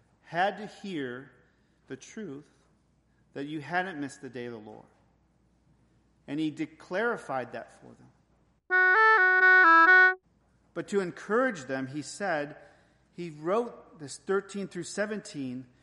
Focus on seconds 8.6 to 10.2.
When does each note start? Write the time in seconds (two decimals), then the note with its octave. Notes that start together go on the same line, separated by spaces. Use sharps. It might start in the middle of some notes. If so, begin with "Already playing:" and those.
8.72 F#4
8.95 A4
9.18 F#4
9.41 F#4
9.64 E4
9.87 F#4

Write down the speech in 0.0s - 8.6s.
had to hear the truth that you hadn't missed the day of the Lord. And he clarified that for them.